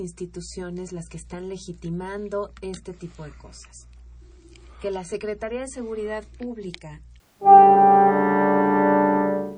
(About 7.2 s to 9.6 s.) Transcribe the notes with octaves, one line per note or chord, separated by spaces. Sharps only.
D2 C#3 G3 G4
G4
D4